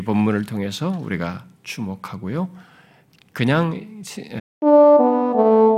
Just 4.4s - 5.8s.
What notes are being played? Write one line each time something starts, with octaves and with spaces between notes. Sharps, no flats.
D4
B3
A3